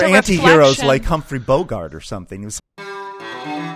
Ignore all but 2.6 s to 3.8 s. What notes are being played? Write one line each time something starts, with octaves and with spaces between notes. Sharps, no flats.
G3
A2
B2
D3
E3